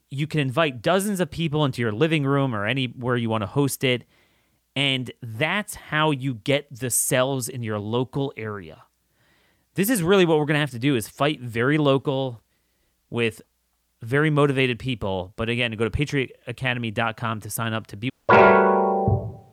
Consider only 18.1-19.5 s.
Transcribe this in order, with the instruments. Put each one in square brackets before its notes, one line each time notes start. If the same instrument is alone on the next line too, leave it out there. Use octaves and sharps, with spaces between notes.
[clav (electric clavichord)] G3 A3 F#4 A#4 B4 C#5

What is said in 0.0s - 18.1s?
you can invite dozens of people into your living room or anywhere you want to host it. And that's how you get the cells in your local area. This is really what we're going to have to do is fight very local with very motivated people. But again, go to patriotacademy.com to sign up to be